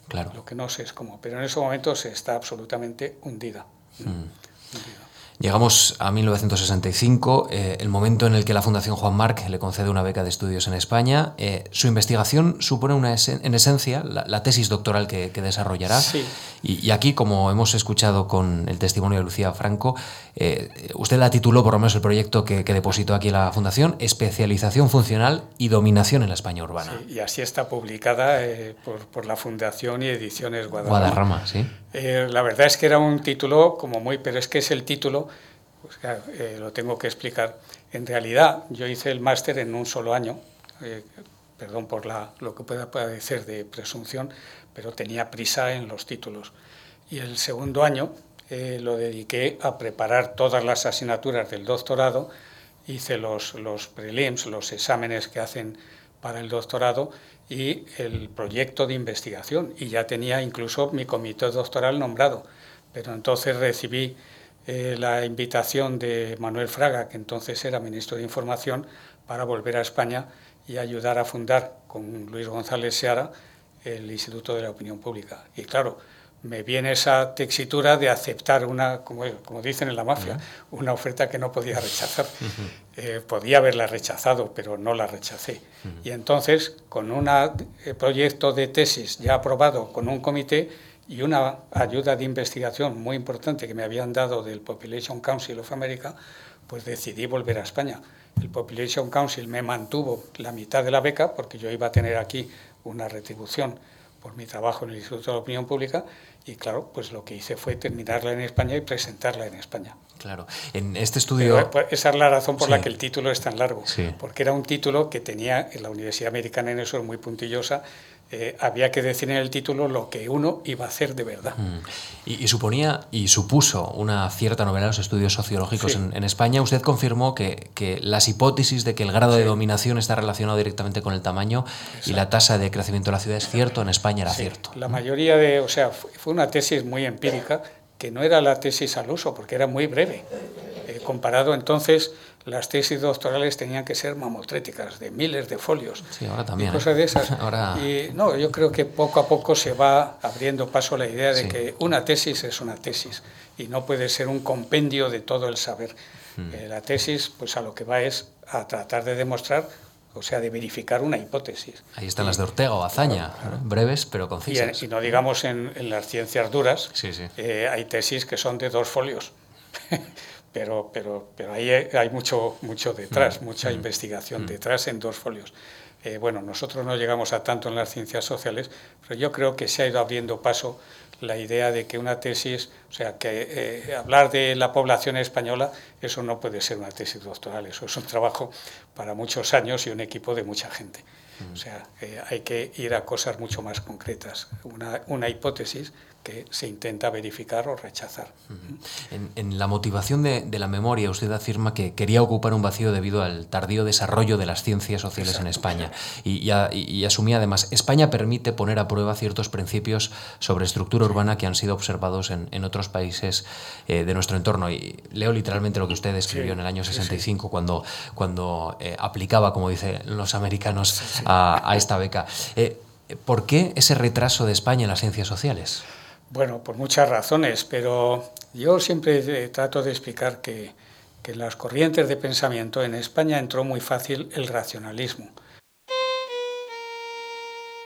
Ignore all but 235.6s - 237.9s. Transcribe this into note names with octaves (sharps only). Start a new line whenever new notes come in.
C5
B4
A#4